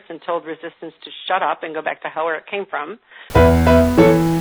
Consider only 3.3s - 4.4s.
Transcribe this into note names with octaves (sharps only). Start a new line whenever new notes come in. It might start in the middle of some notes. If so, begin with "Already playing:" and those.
E2 B4 E5
B3 B4 E5
E3 A4 C#5